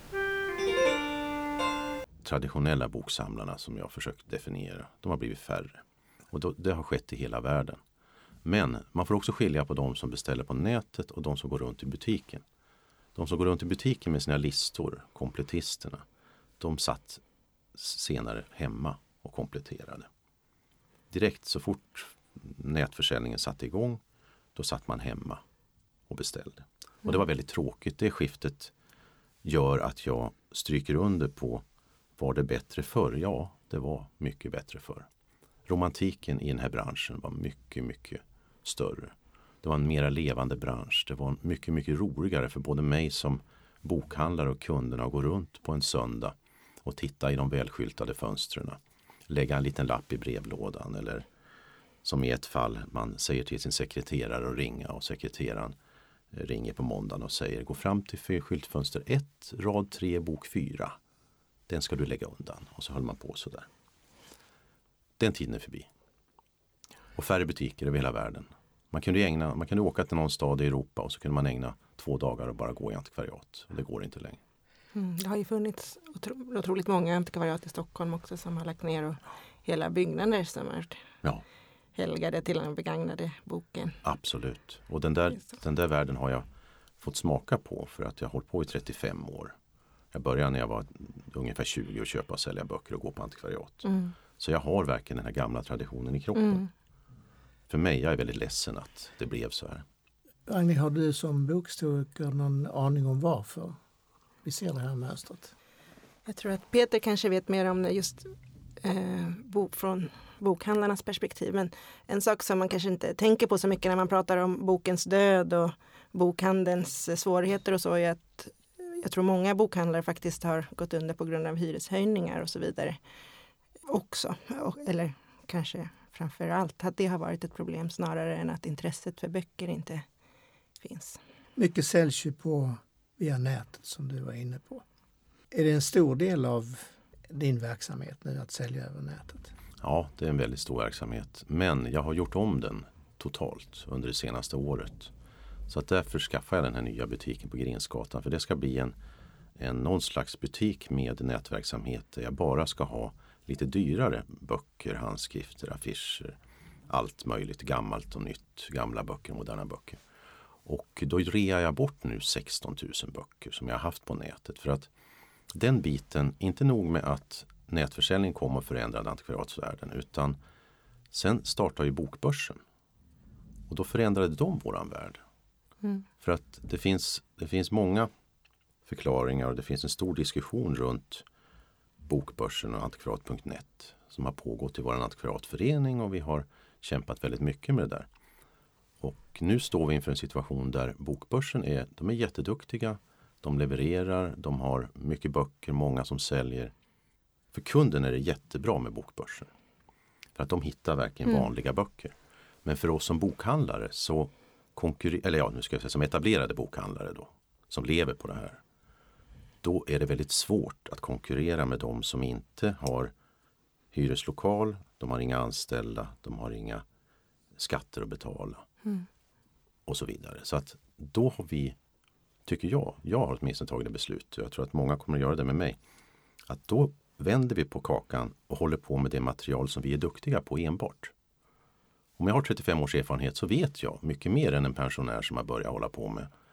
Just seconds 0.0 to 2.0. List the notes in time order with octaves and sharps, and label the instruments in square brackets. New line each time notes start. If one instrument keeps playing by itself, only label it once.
[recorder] G4
F4
[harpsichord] G4
[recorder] F4 [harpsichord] A#4
[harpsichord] C5
[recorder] D4 [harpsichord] A#4 D5
[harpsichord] C5 F5